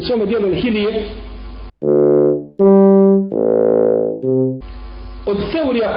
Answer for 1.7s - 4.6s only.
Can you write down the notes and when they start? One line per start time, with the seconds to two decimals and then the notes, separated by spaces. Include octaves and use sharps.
1.82 D2
2.60 G3
3.31 A1
4.23 C3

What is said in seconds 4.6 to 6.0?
od Seurija